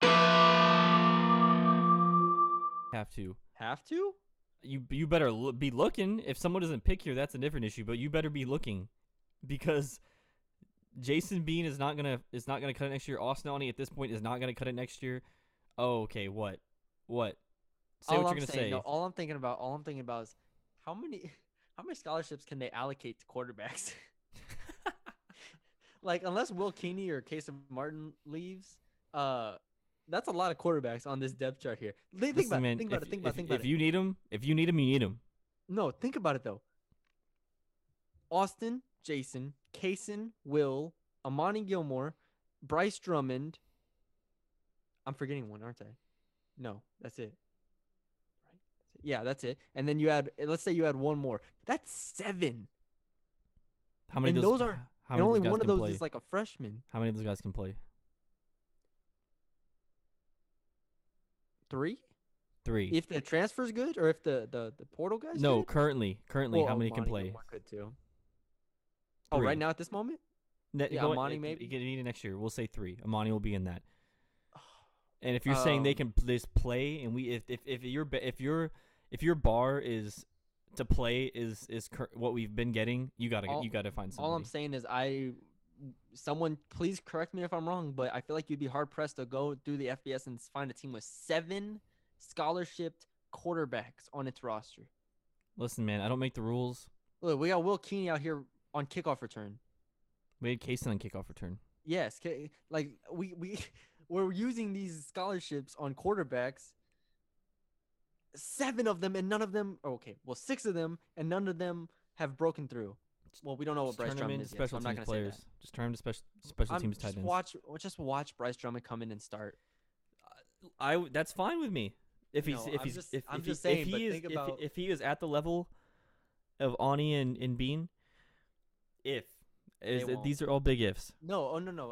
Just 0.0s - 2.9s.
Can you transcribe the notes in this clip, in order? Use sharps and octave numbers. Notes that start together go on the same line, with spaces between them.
F3 A#3 B4 E5 D6